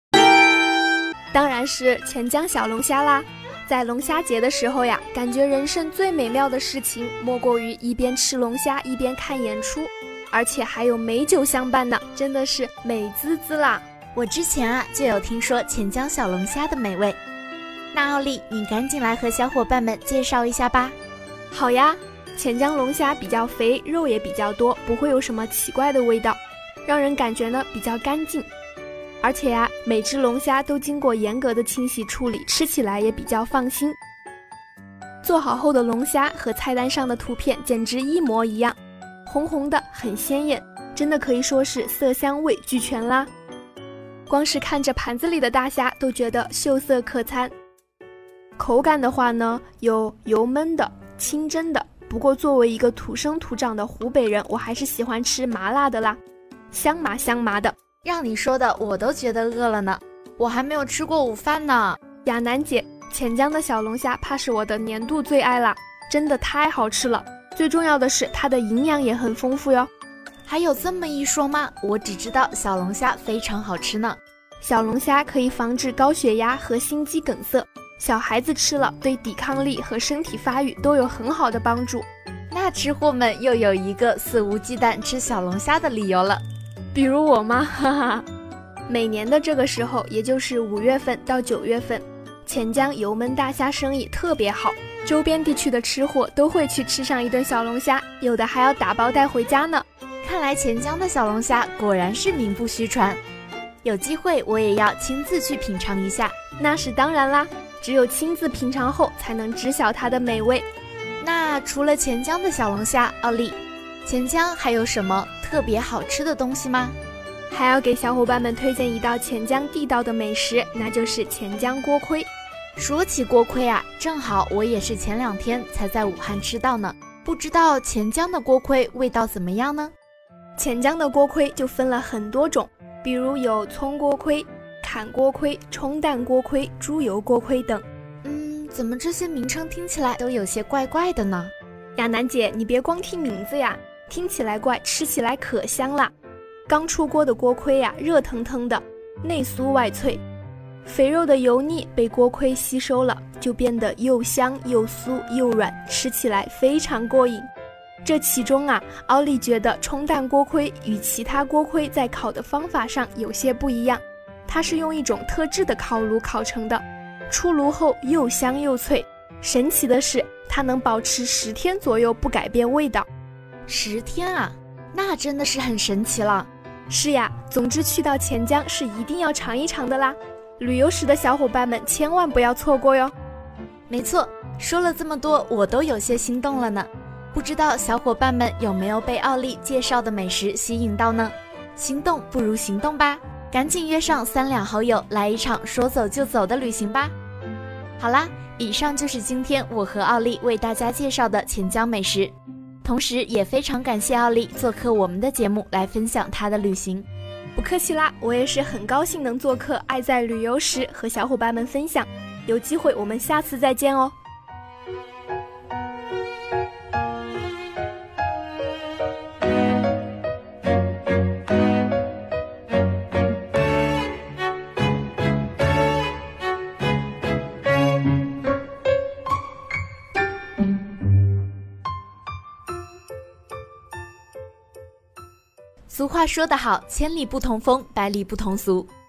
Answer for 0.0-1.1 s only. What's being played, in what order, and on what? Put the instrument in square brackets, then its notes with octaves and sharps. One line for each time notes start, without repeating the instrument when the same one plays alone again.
[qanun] E4 A4 A#4 [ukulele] G4 [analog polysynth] G5